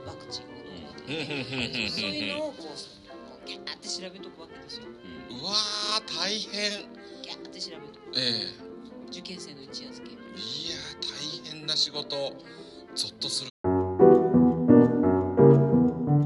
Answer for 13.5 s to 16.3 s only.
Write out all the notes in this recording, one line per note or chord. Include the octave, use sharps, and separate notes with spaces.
F#2
E3 G3 B3 F#4
E2
B2 A#3 D4
F#2
C#3 G3 A#3 E4
E2
D3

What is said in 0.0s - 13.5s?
ワクチンのとかうんうんうんうんうんそういうのをこうギャーって調べとくわけですよ。うん。うわー大変。ギャーって調べとく。え受験生の一夜漬けえいやー大変な仕事。ゾッとする。